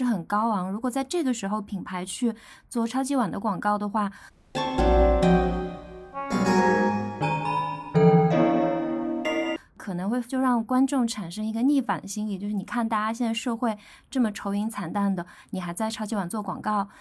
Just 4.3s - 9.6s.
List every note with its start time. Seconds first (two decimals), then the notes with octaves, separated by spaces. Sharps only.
4.55 C4 A5 C#6
4.78 A#1 F#3 C4 D4
4.95 A#1
5.22 F3 F#4 D#5 G5
6.15 C#4
6.31 B1 G3 F5
6.45 F#4 G#4 A#4 G#5
6.58 G#2
7.21 D#3 D4 G#5 A#5 D#7
7.45 B5
7.94 D3 E3 F3 A4 G5
8.30 B3 D4 E4 C#5 D#5 F5
9.25 C4 E4 D#5 B6 C7 F7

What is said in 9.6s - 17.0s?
可能会就让观众产生一个逆反心理，就是你看大家现在社会这么愁云惨淡的，你还在超级碗做广告。